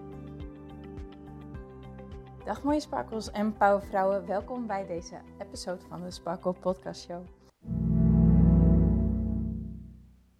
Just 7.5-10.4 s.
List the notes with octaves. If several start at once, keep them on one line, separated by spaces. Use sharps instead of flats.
B1 F#2 E3 A3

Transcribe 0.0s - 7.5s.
Dag mooie sparkles en powervrouwen, welkom bij deze episode van de Sparkle Podcast Show.